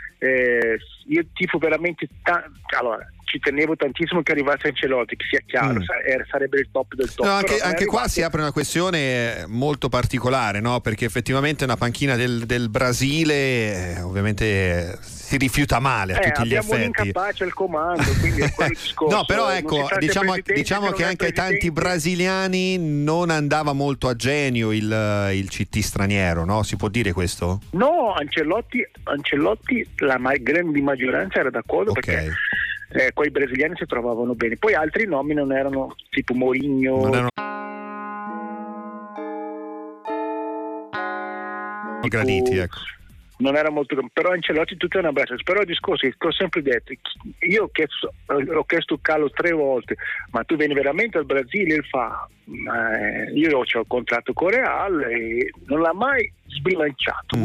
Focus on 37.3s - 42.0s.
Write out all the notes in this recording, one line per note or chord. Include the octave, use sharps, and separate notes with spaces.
G#3 C#4 F#4 C#5
A3 E4 B4
D#4 A4 D#5 G#5
D#4 A4 E5 A5
G#3 D#4 F#4 C#5 F#5
A3 D#4 F#4 A4 C#5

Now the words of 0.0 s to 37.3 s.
eh, io tifo veramente ta- allora ci tenevo tantissimo che arrivasse Ancelotti che sia chiaro Mm. sa- era- sarebbe il top del top No, anche, però anche qua si apre una questione molto particolare, no? perché effettivamente una panchina del, del Brasile eh, ovviamente eh, si rifiuta male a Eh, tutti gli effetti. incapace al comando quindi è quello il discorso No, però Non ecco, diciamo, diciamo che è anche ai tanti brasiliani non andava molto a genio il, il CT straniero, no? Si può dire questo? no Ancelotti, Ancelotti la ma- grande maggioranza era d'accordo Ok. perché eh, quei brasiliani si trovavano bene poi altri nomi non erano tipo Mourinho Non erano